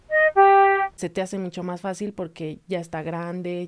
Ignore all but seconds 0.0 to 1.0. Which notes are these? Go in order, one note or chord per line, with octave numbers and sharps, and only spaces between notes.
D#5
G4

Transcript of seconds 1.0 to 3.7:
se te hace mucho más fácil porque ya está grande,